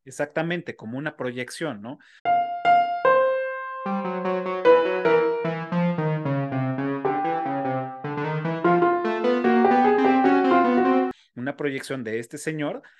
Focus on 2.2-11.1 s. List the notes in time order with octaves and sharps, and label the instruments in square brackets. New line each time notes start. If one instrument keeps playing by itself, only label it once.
[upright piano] F5
F5
C5
[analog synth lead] G3
F#3
F#3
F#3
[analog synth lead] E3 [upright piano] B4
[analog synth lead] F#3
[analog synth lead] E3 [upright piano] A#4
[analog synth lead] E3
F3
D#3
C#3
C3
C#3
[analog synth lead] D3 [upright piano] G4
[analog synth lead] E3
C#3
C3
D3
D3
D#3
E3
[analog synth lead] F3 [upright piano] F4
[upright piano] F4
[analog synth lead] A3
B3
[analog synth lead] A#3 [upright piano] F#4
[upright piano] G4
[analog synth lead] B3
[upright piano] G#4
[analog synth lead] C4
[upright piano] G4
[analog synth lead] C#4 [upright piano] F#4
[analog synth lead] C4
[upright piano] F4
[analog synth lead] B3
[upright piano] F#4
[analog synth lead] C4